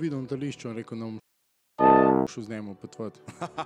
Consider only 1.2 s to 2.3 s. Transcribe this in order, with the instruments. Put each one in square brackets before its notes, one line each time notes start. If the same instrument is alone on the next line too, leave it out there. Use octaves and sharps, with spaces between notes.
[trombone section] C2 [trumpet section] D#5 A5